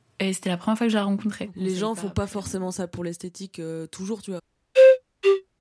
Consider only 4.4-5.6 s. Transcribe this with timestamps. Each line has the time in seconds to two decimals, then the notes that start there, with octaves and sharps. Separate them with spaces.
4.76 C5
5.24 G4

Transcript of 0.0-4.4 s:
Et c'était la première fois que je la rencontrais. Les gens font pas. pas forcément ça pour l'esthétique euh, toujours, tu vois.